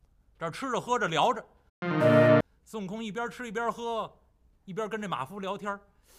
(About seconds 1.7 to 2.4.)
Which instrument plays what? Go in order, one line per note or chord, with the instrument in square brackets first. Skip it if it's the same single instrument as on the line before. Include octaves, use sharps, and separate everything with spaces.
[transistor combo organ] F3
D#3
[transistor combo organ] A#2 D3 [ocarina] D#5